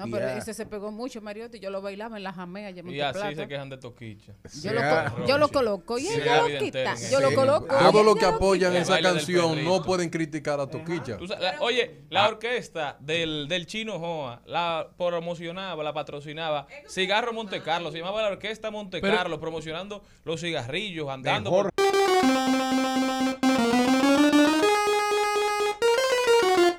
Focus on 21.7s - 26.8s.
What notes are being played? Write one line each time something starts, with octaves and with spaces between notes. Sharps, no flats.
G4
G4
F#4
C4
C4
A#3
B3
C4
C#4
D4
D4
D#4
G#4
A#4
C5
B4
A#4
F#4
F4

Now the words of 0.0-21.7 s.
No, pero ese se pegó mucho, Mariotti. Yo lo bailaba en la jamea Y así se quejan de Toquicha. Yo lo, yo lo coloco y ella lo quita. Yo lo coloco. y Todo lo ella que apoyan esa canción no pueden criticar a Toquicha. Tú sabes, la- oye, la orquesta del, del chino Joa la promocionaba, la patrocinaba. Cigarro Monte Carlo, se llamaba la orquesta Monte Pero- Carlo, promocionando los cigarrillos, andando por